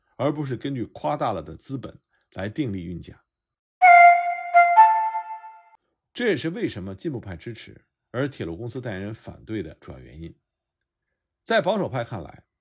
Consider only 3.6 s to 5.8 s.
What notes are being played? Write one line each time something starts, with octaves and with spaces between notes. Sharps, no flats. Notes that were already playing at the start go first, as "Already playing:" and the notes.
F#5
F5
F5
A5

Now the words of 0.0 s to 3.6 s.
而不是根据夸大了的资本来订立运价。